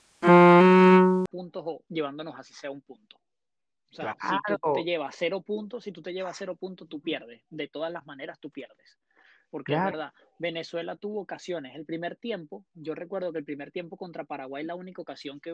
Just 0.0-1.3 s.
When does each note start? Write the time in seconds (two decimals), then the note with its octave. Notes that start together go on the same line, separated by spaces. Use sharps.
0.24 F3
0.60 F#3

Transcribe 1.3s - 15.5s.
puntos o llevándonos así sea un punto. O sea, si tú te llevas cero puntos, si tú te llevas cero puntos, tú pierdes. De todas las maneras, tú pierdes. Porque es verdad, Venezuela tuvo ocasiones. El primer tiempo, yo recuerdo que el primer tiempo contra Paraguay, la única ocasión que